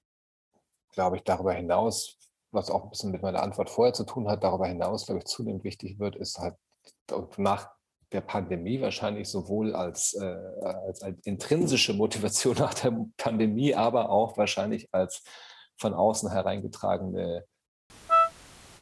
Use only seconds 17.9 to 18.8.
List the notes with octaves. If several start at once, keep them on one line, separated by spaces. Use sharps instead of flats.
E5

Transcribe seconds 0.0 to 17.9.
glaube ich, darüber hinaus, was auch ein bisschen mit meiner Antwort vorher zu tun hat, darüber hinaus, glaube ich, zunehmend wichtig wird, ist halt nach der Pandemie wahrscheinlich sowohl als, äh, als, als intrinsische Motivation nach der Pandemie, aber auch wahrscheinlich als von außen hereingetragene